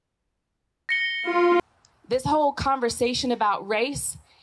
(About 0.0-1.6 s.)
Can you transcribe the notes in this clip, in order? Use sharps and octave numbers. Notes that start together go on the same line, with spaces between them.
A#6 C#7 G7
F4